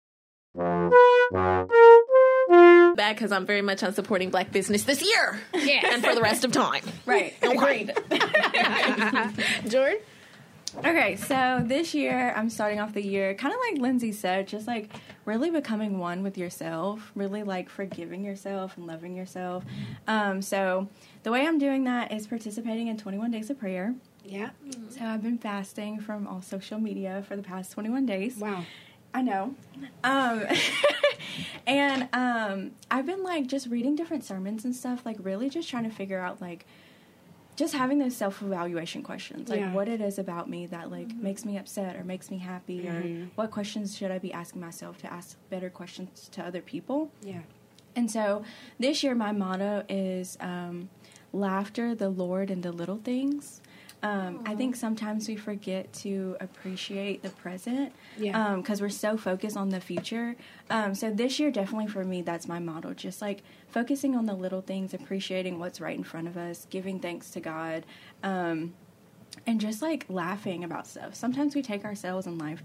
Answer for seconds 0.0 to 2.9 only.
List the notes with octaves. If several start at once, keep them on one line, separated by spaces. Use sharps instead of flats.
F2
B4
F#2
A#4
C5
F4